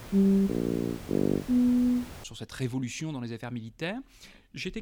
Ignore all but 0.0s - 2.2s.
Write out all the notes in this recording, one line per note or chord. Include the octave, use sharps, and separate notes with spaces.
G3
A#1
G1
B3